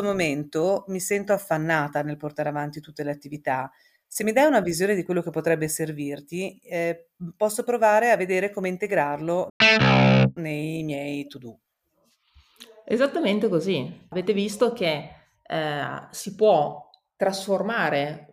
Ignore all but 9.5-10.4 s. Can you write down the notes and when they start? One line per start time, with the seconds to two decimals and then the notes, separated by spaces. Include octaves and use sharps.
9.62 A3
9.80 C2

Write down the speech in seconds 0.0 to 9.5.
momento mi sento affannata nel portare avanti tutte le attività, se mi dai una visione di quello che potrebbe servirti, eh, posso provare a vedere come integrarlo